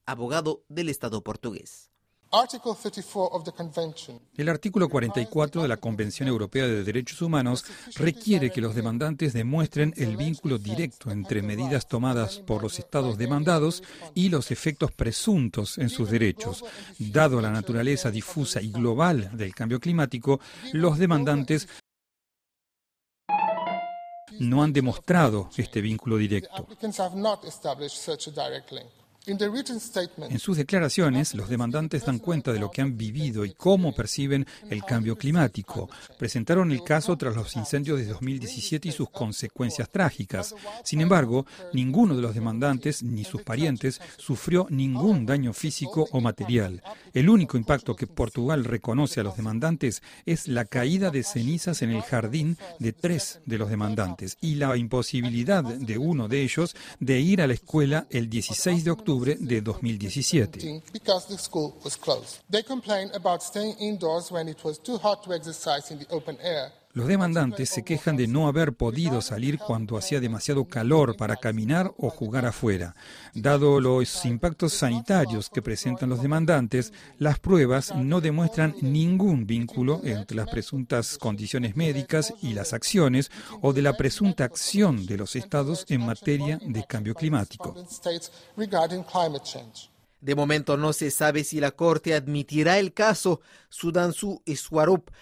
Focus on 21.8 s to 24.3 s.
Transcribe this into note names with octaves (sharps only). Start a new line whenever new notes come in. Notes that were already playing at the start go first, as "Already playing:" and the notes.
G#5
A5
E5
B5
F5